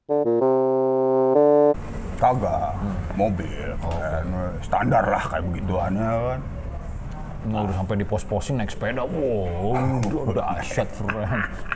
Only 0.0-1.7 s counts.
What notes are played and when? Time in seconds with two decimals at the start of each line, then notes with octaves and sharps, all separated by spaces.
0.09 D3
0.25 A#2
0.41 C3
1.35 D3